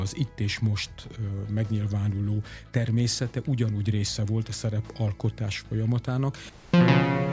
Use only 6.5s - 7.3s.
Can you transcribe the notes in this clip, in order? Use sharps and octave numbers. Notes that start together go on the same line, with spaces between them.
F3
B2
C#3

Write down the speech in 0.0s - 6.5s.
az itt és most ö, megnyilvánuló természete ugyanúgy része volt a szerep alkotás folyamatának,